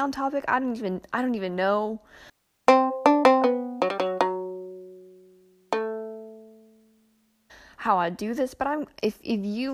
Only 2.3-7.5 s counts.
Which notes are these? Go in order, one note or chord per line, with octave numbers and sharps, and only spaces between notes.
C4
D4
C4
B3
F#3
G3
F#3
F#3
A3